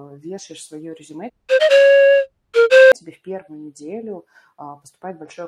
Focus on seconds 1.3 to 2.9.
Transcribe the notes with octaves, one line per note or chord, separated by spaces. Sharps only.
C5
D#5
C#5
A#4
C5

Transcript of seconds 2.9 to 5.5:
тебе в первую неделю поступает большое